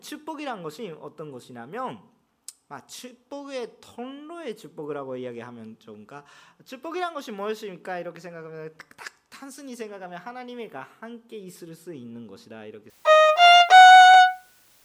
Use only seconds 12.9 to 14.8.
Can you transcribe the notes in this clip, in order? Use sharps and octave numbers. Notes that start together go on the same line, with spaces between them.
D#5
F5
F#5